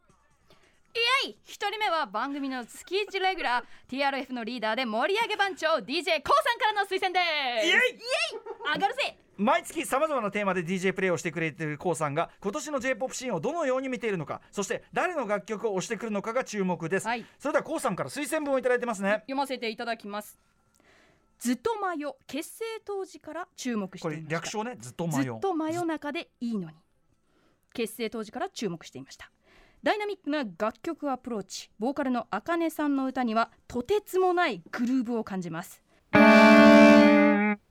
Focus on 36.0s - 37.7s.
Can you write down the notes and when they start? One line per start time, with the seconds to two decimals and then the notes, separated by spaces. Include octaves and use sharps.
36.15 G#3 A3 D4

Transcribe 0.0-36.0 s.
イエイ! 一人目は番組の月1レギュラー TRF のリーダーで盛り上げ番長 DJ コウさんからの推薦で す!イエイ!イエイ!上がるぜ! 毎月さまざまなテーマで DJ プレイをしてくれている k o さんが今年の J−POP シーンをどのように見ているのかそして誰の楽曲を推してくるのかが注目です、はい。それでは k o さんから推薦文をいただいてますね。読ませていただきます。ずっと真夜結成当時から注目しこれていました略称ねずっと迷う。ずっと真夜中でいいのに。結成当時から注目していましたダイナミックな楽曲アプローチボーカルのあかねさんの歌にはとてつもないグルーヴを感じます。